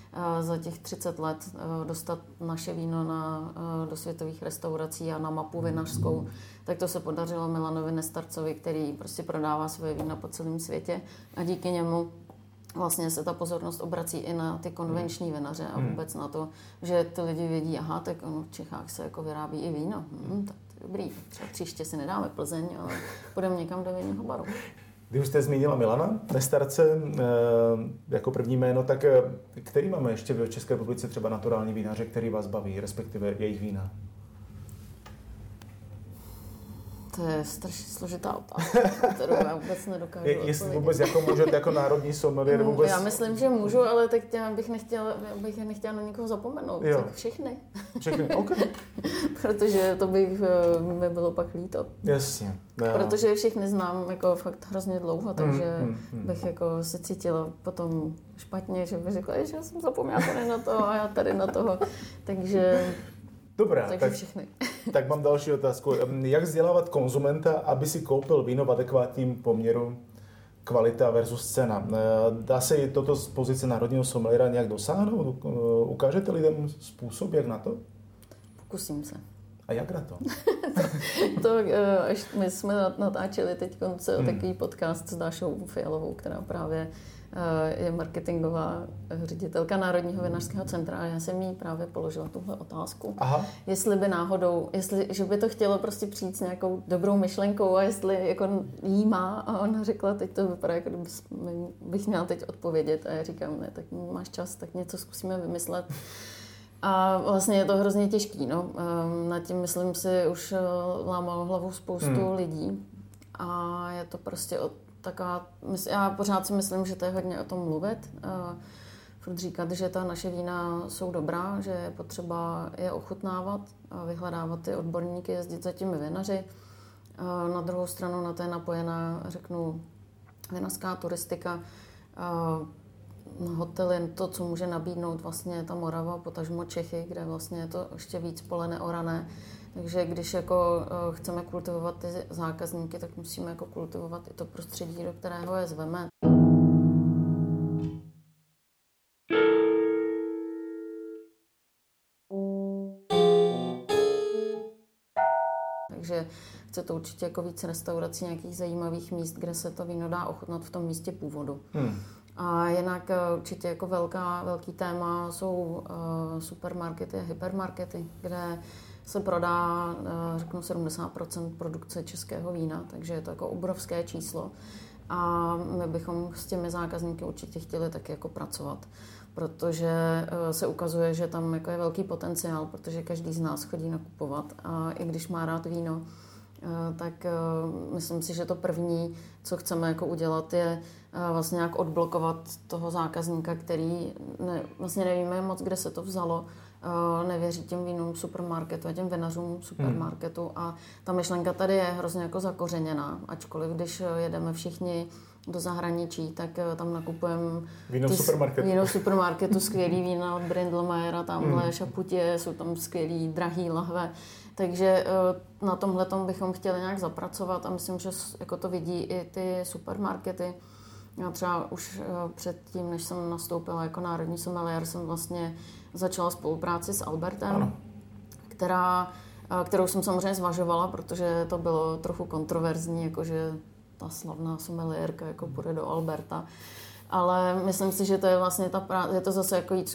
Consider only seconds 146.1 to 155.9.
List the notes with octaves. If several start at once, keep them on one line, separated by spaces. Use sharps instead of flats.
G#2 D#3 E3 B3
E4 A4 A#4
G3
F3 G4 G#4
B2
C#2 G#4 A4 G#5
A3
E5 F#5 G5 A#5 F#6